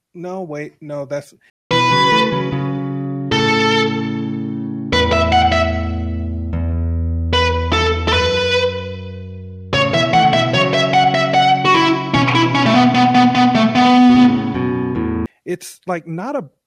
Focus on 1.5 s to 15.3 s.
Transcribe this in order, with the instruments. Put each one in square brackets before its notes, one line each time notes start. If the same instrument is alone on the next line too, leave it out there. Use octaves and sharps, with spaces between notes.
[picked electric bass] B2 E3 [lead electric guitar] B4
[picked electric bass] C#3 F#3
E3 A3
C#3 F#3
C#3 F#3
[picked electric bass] A2 C#3 [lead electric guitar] A4
[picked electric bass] E2 A2 [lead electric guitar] B4
[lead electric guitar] E5
F#5
E5
[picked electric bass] E2
[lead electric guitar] B4
A4
A4
[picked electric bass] F#2 [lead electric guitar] B4
[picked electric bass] A2 C#3 [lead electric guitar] C#5
[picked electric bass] B2 E3 [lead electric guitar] E5
[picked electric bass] E3 A3 [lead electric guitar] F#5
[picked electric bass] C#3
[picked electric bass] B2 E3 [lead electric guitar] E5
[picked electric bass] C#3 F#3 [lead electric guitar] C#5
[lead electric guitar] E5
F#5
E5
F#5
F#4
E4
[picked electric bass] B2 E3 [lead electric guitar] C#4
[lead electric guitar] E4
C#4
A3
B3
B3
B3
B3
A3
B3
[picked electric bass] B2
A2 C#3
F#2 B2
E2 A2